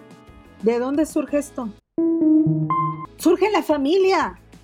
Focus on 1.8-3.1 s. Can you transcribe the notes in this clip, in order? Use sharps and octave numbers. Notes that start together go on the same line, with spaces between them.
E4
D#4
D#3
C6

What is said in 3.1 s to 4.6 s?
Surge en la familia.